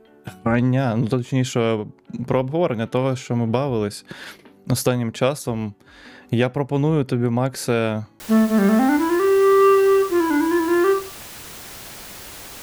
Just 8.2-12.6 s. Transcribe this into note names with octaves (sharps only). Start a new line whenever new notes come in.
A3
A3
G3
A3
C4
D4
E4
F4
G4
F4
E4
D4
E4
F4
E4
F4
G4